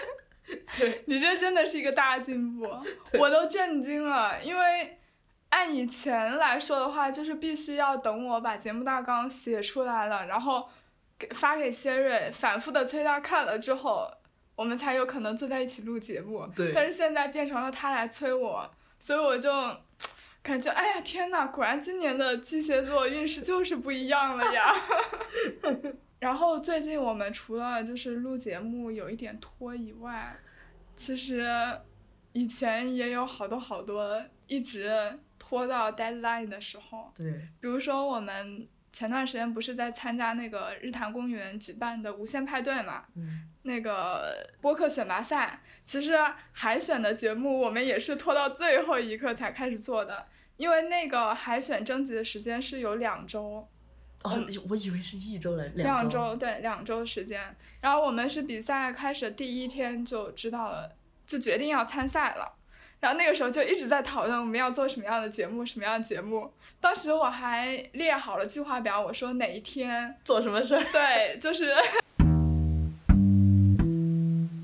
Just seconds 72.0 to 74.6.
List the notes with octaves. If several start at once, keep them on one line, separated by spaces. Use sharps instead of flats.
D#2
G2
E3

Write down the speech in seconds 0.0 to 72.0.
对你这真的是一个大进步，我都震惊了，因为按以前来说的话，就是必须要等我把节目大纲写出来了，然后给发给谢瑞，反复的催他看了之后，我们才有可能坐在一起录节目。对。但是现在变成了他来催我，所以我就感觉，哎呀天呐，果然今年的巨蟹座运势就是不一样了呀。然后最近我们除了就是录节目有一点拖以外，其实 以前也有好多好多一直拖到 deadline 的时候。对。比如说我们前段时间不是在参加那个日坛公园举办的无限派对嘛？嗯。那个播客选拔赛，其实海选的节目我们也是拖到最后一刻才开始做的，因为那个海选征集的时间是有两周。哦，我以为是一周嘞，两周对两周时间，然后我们是比赛开始第一天就知道了，就决定要参赛了，然后那个时候就一直在讨论我们要做什么样的节目，什么样的节目。当时我还列好了计划表，我说哪一天做什么事儿，对，就是